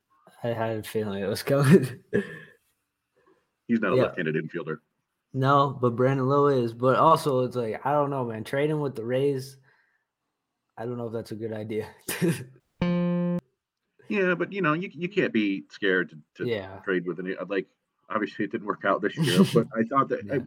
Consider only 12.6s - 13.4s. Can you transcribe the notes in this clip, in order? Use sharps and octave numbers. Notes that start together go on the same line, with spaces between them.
F3